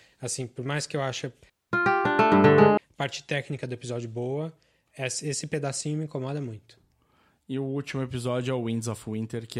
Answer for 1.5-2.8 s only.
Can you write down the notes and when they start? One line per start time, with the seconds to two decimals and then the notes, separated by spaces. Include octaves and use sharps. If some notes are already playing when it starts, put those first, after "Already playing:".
1.73 F4
1.86 G4
2.05 D4
2.19 A3
2.32 G2
2.44 D3
2.58 G#3